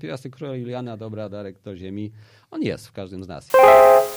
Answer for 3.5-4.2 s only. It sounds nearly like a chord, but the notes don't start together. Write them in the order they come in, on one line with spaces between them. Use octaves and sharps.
C5 G5 G#4 E5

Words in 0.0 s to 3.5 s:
pierwiastek króla Juliana, dobra, Darek do ziemi. On jest w każdym z nas